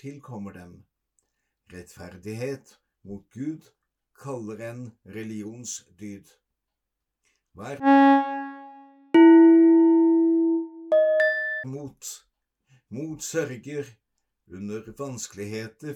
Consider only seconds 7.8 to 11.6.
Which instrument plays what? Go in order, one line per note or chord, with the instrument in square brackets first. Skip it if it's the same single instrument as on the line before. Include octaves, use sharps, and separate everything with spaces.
[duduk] C#4
[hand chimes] E4
D#5
A6